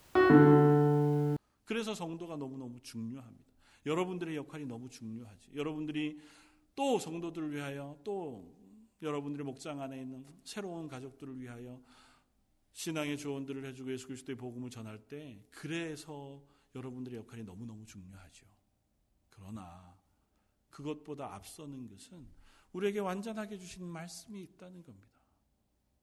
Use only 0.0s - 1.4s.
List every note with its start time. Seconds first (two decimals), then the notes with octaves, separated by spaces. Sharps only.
0.15 F#4
0.30 D3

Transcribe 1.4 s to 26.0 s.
그래서 성도가 너무너무 중요합니다. 여러분들의 역할이 너무 중요하지. 여러분들이 또 성도들을 위하여 또 여러분들의 목장 안에 있는 새로운 가족들을 위하여 신앙의 조언들을 해주고 예수 그리스도의 복음을 전할 때 그래서 여러분들의 역할이 너무너무 중요하죠. 그러나 그것보다 앞서는 것은 우리에게 완전하게 주신 말씀이 있다는 겁니다.